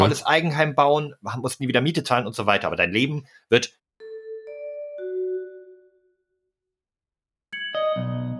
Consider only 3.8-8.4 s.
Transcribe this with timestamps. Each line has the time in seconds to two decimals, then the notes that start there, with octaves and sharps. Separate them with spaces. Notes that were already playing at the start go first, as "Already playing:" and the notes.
4.00 A4
4.47 D5
4.98 F#4
7.53 G#6 C#7 F#7
7.75 D5 D#5
7.96 B1